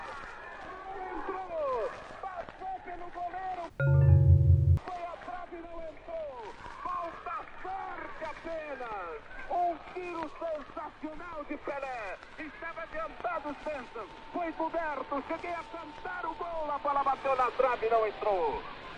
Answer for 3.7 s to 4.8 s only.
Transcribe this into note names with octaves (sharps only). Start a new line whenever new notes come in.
C#3
F2
A#2
F#2
E2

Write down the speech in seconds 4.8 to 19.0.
Foi a trave e não entrou. Falta sorte apenas. Um tiro sensacional de Pelé. Estava adiantado Santos. Foi coberto. Cheguei a cantar o gol. A bola bateu na trave e não entrou.